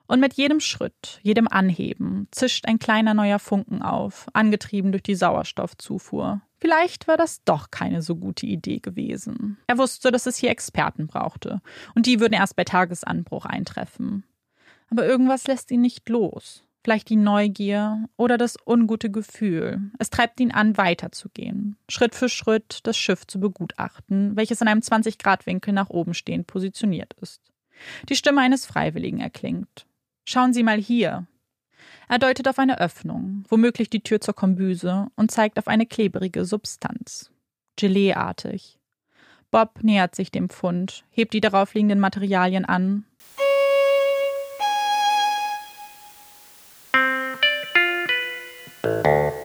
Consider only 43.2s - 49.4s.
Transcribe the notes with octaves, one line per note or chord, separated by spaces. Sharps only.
C#5
G#5
C4
D5
F4
B4
A1
D2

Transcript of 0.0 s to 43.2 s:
Und mit jedem Schritt, jedem Anheben, zischt ein kleiner neuer Funken auf, angetrieben durch die Sauerstoffzufuhr. Vielleicht war das doch keine so gute Idee gewesen. Er wusste, dass es hier Experten brauchte, und die würden erst bei Tagesanbruch eintreffen aber irgendwas lässt ihn nicht los. Vielleicht die Neugier oder das ungute Gefühl. Es treibt ihn an, weiterzugehen, Schritt für Schritt das Schiff zu begutachten, welches in einem 20-Grad-Winkel nach oben stehend positioniert ist. Die Stimme eines Freiwilligen erklingt. Schauen Sie mal hier. Er deutet auf eine Öffnung, womöglich die Tür zur Kombüse, und zeigt auf eine klebrige Substanz. Geleeartig. Bob nähert sich dem Fund, hebt die darauf liegenden Materialien an